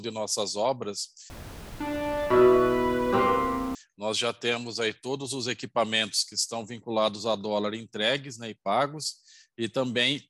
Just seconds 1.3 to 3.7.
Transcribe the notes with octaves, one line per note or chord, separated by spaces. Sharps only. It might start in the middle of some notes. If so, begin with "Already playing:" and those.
D4
B2 E4 B4
A#3 C4 G4